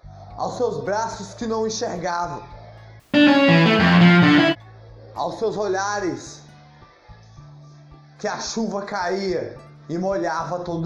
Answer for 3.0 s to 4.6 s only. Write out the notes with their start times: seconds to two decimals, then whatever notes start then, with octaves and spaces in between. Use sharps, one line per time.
3.14 D4
3.27 C#4
3.48 E3
3.66 A3
3.79 F2
4.01 F3
4.22 D3
4.38 E4